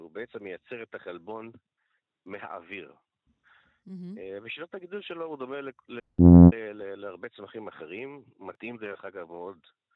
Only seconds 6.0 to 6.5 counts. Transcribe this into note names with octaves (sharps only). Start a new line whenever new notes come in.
F2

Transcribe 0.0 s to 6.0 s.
הוא בעצם מייצר את החלבון מהאוויר. Mm-hmm. ושיטות הגידול שלו הוא דומה